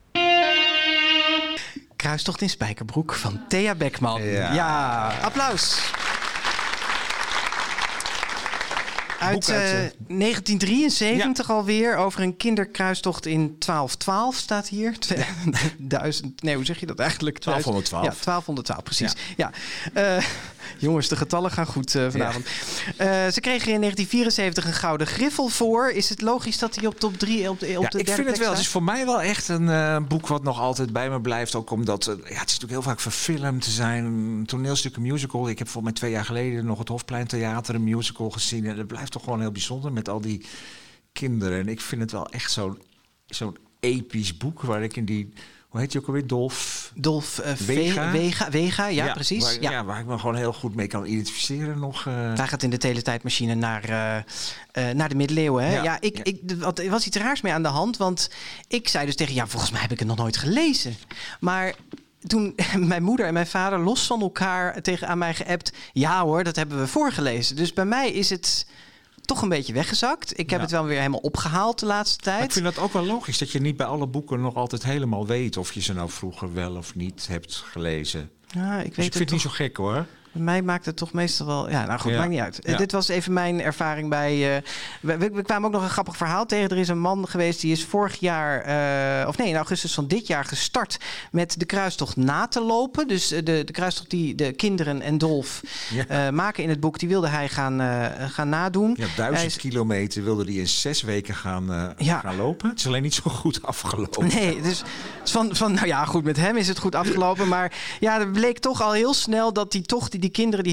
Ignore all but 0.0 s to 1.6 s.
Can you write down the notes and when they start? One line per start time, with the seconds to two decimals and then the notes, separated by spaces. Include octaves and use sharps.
0.16 F4
0.42 D#4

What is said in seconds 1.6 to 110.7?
Kruistocht in Spijkerbroek van Thea Beckman. Ja. Ja, applaus. Uit, Boek uit, eh, eh, 1973 alweer, over een kinderkruistocht in 1212 staat hier. 2000, nee, hoe zeg je dat eigenlijk? 1212. Ja, 1212, precies. Ja. Eh, jongens, de getallen gaan goed eh, vanavond. Eh, ze kregen in 1974 een gouden griffel voor. Is het logisch dat hij op top 3 op de, op Ja, de ik vind het wel. Het is voor mij wel echt een eh, boek wat nog altijd bij me blijft. Ook omdat ja, het is natuurlijk heel vaak verfilmd te zijn. Een toneelstuk, een musical. Ik heb volgens mij twee jaar geleden nog het Hofplein Theater een musical gezien. En dat blijft toch gewoon heel bijzonder met al die kinderen. En ik vind het wel echt zo'n zo'n episch boek waar ik in die... Hoe heet je ook alweer? Dolf... Dolf eh, Vega. Vega, Vega, ja, precies. Waar, ja. ja. waar ik me gewoon heel goed mee kan identificeren nog. eh. Daar gaat in de teletijdmachine naar, eh, naar de middeleeuwen. Hè? Ja, Ja, ik, ik, wat, er was iets raars mee aan de hand. Want ik zei dus tegen ja, volgens mij heb ik het nog nooit gelezen. Maar toen mijn moeder en mijn vader los van elkaar tegen aan mij geappt. Ja hoor, dat hebben we voorgelezen. Dus bij mij is het toch een beetje weggezakt. Ik heb Ja. het wel weer helemaal opgehaald de laatste Maar tijd. ik vind dat ook wel logisch dat je niet bij alle boeken nog altijd helemaal weet of je ze nou vroeger wel of niet hebt gelezen. Ja, ik Dus weet ik vind het niet zo gek hoor. Bij mij maakt het toch meestal wel... Ja, nou goed, Ja. maakt niet uit. Ja. Dit was even mijn ervaring bij... eh, we, we- we kwamen ook nog een grappig verhaal tegen. Er is een man geweest die is vorig jaar... eh, of nee, in augustus van dit jaar gestart... met de kruistocht na te lopen. Dus eh, de, de kruistocht die de kinderen en Dolf Ja. maken in het boek... die wilde hij gaan, gaan nadoen. Ja, duizend is- kilometer wilde hij in zes weken gaan, gaan lopen. Het is alleen niet zo goed afgelopen. Nee, dus van, van, nou ja, goed, met hem is het goed afgelopen. Maar ja, er bleek toch al heel snel dat die tocht, die, die kinderen die